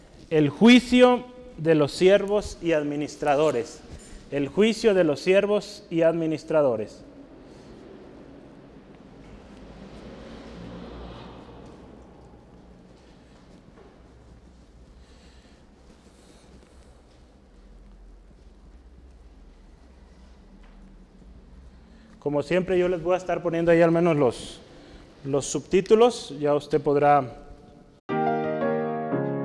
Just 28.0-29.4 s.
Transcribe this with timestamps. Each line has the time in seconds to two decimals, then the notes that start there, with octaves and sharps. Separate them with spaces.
28.09 D#3 A#3 G4
28.26 F5
28.44 D#5
28.61 D#3 A#3 C#5
29.11 C#3 F3 G#3